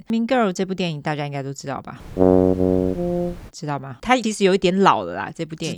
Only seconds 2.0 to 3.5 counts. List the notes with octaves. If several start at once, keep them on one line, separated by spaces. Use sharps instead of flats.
F#2
F#2
F3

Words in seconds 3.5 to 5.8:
知道吗？它其实有一点老了啦，这部电影。